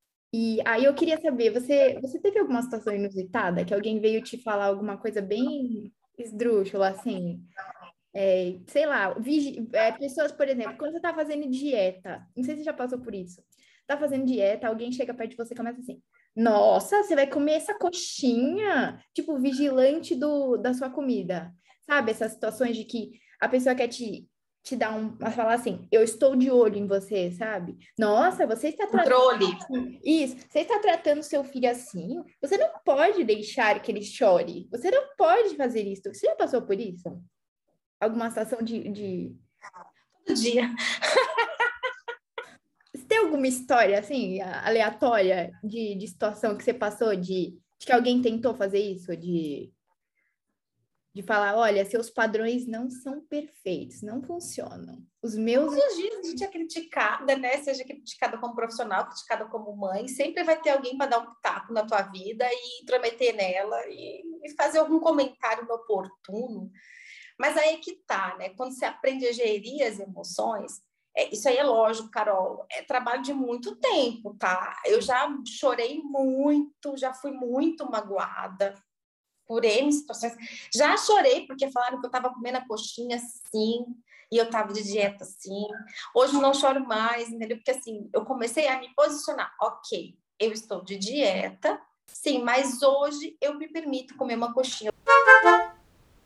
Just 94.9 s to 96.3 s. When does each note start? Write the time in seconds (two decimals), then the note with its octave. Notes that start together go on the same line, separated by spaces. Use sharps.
95.08 A#4 C#5
95.27 A4 C5
95.44 F4 A4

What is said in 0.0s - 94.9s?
E aí eu queria saber, você, você teve alguma situação inusitada, que alguém veio te falar alguma coisa bem esdrúxula, assim? É, sei lá, é, pessoas, por exemplo, quando você está fazendo dieta, não sei se você já passou por isso, está fazendo dieta, alguém chega perto de você e começa assim, nossa, você vai comer essa coxinha? Tipo, vigilante do, da sua comida. Sabe? Essas situações de que a pessoa quer te, te dar um. falar assim, eu estou de olho em você, sabe? Nossa, você está tratando. Controle. Isso, você está tratando seu filho assim. Você não pode deixar que ele chore. Você não pode fazer isso. Você já passou por isso? Alguma situação de. de... Todo dia. tem alguma história, assim, aleatória de, de situação que você passou, de, de que alguém tentou fazer isso? De, de falar, olha, seus padrões não são perfeitos, não funcionam. Os meus... Todos os dias a gente é criticada, né? Seja criticada como profissional, criticada como mãe, sempre vai ter alguém para dar um taco na tua vida e intrometer nela e, e fazer algum comentário inoportuno. Mas aí é que tá, né? Quando você aprende a gerir as emoções, é, isso aí é lógico, Carol, é trabalho de muito tempo, tá? Eu já chorei muito, já fui muito magoada por N situações. Já chorei porque falaram que eu estava comendo a coxinha sim, e eu estava de dieta sim. Hoje não choro mais, entendeu? Porque assim, eu comecei a me posicionar. Ok, eu estou de dieta, sim, mas hoje eu me permito comer uma coxinha.